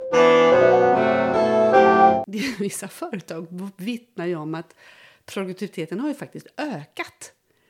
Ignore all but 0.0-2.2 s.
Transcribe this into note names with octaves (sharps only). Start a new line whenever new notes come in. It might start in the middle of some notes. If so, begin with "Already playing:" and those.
Already playing: C5
E3 B3 D4 B4
B2 F#3 B3 C5
D5
F#5
F#5
C3 F#3 A3
B2 A3 E4 A4 E5
A2 F#3 C4 G4 C5
A5
G5